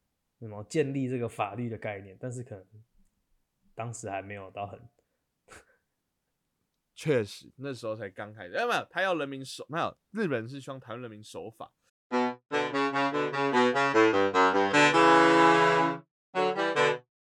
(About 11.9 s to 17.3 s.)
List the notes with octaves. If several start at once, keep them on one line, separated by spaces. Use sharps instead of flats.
B2
B2 D3
C#3
C#3
B2 D3
C#3
B2
C#3
A2
G2
F#2
G2
B2 D3
C#3 E3
D3 F#3
E3 G3
B2 D3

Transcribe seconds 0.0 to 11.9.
什么建立这个法律的概念，但是可能当时还没有到很确实，那时候才刚开始，哎，没有，他要人民守，没有，日本人是希望台湾人民守法